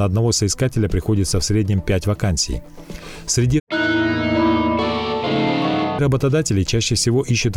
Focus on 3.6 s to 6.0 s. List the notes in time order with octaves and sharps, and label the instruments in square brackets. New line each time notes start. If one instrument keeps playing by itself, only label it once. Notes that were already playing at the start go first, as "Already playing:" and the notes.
[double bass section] E2 A2 A#3 [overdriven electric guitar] D#4 [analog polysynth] E4 [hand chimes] F6 F#6
[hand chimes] D5 B5 D6
[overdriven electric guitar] F#4 D5 [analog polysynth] A4 [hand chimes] C#6
[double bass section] C#3 F3 A3 [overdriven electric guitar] D#4 F4 [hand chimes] C5
[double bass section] G2 E3 [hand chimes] D#5 F#5 C#6